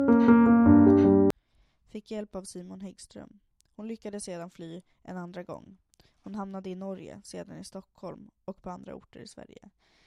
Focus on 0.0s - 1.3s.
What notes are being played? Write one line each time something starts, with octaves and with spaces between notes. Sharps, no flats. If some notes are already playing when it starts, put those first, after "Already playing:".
Already playing: C#4
A#3
A#3
A#3
G2
G4
G3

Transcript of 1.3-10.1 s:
Fick hjälp av Simon Häggström. Hon lyckades sedan fly en andra gång. Hon hamnade i Norge, sedan i Stockholm och på andra orter i Sverige.